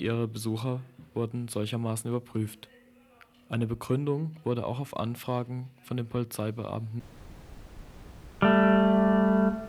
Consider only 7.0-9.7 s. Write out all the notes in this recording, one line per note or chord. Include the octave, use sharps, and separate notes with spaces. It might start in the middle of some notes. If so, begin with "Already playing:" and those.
G3 A3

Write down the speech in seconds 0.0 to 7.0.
ihre Besucher wurden solchermaßen überprüft. Eine Begründung wurde auch auf Anfragen von den Polizeibeamten